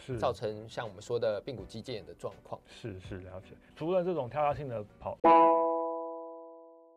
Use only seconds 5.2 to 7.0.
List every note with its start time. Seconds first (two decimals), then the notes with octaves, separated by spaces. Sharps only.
5.24 E4 B4 E5 G#5 B5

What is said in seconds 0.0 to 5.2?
造成像我们说的髌骨肌腱炎的状况。是是，了解。除了这种跳跃性的跑。